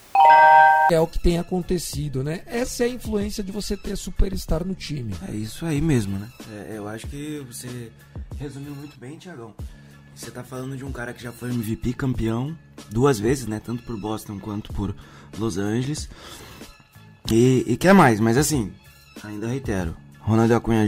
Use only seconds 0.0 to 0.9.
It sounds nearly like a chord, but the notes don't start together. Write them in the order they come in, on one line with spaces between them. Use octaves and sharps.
G5 A#5 D#5 G6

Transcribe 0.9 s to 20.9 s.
é o que tem acontecido, né? Essa é a influência de você ter superstar no time. É isso aí mesmo, né? É, eu acho que você resumiu muito bem, Tiagão. Você tá falando de um cara que já foi MVP campeão duas vezes, né? Tanto por Boston quanto por Los Angeles. E, e quer mais, mas assim, ainda reitero, Ronaldo Acunha